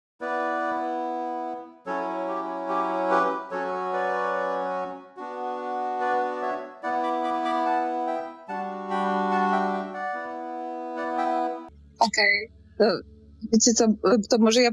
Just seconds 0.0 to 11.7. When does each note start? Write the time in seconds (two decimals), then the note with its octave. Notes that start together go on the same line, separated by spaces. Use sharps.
0.21 B3 E4 B4 D5
1.86 F#3 C#4 E4 A4 C#5
2.28 G4
2.69 G4
3.10 G4 B4
3.51 F#3 C#4 F#4 A4 C#5
3.93 B4 D5
5.17 B3 D4 F#4
6.00 B4 D5
6.36 D5
6.42 C#5 E5
6.83 B3 E4 D5 F#5
7.03 B5 D6
7.24 B5 D6
7.45 B5 D6
7.66 F#5 A5
8.07 E5 G5
8.48 G3 D4 F#4 F#5 A5
8.90 G5 B5
9.31 F#5 A5
9.52 E5 G5
9.73 E5 G5
9.94 D5 F#5
10.14 B3 E4
10.97 D5 F#5
11.18 E5 G5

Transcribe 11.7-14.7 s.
Okej. Wiecie co, to może ja